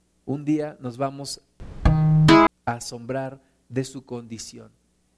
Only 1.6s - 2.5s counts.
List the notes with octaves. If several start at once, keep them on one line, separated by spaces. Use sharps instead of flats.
D#3
G#3 E4 G#4